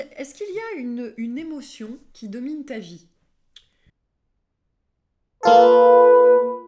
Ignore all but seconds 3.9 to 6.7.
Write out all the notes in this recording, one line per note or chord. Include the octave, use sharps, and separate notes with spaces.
A#3 F4 A4 B4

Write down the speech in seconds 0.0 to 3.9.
est-ce qu'il y a une, une émotion qui domine ta vie?